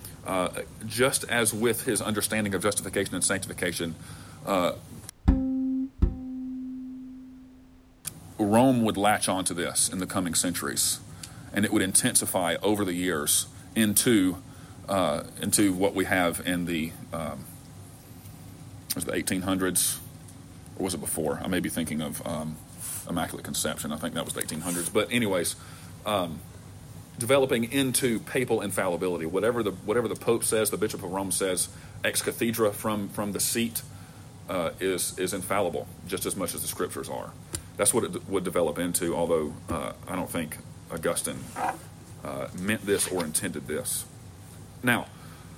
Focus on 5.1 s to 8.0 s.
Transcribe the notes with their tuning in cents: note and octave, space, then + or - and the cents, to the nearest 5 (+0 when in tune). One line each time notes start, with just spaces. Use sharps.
C4 +5
C4 -25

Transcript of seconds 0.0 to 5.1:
uh, just as with his understanding of justification and sanctification, uh,